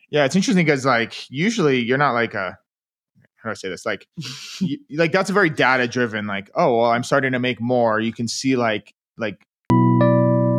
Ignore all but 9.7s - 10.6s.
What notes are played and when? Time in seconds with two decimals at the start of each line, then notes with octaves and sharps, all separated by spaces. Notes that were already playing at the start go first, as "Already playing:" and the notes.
Already playing: B2 F#3 B3 E4 B5
10.01 D5